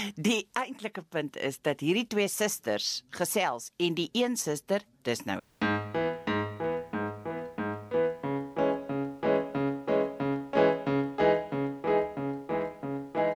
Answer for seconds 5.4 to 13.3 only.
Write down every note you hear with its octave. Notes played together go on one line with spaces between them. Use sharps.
G#2
E3 B3
G#2
E3 B3
G#2
E3 B3
G#2
E3 B3
C#3
E3 G#3 C#4
C#3
E3 G#3 C#4
C#3
E3 G#3 C#4
C#3
E3 G#3 C#4
C#3
E3 G#3 D#4 G#4
C#3
E3 G#3 D#4 G#4
C#3
E3 G#3 D#4 G#4
C#3
E3 G#3 D#4 G#4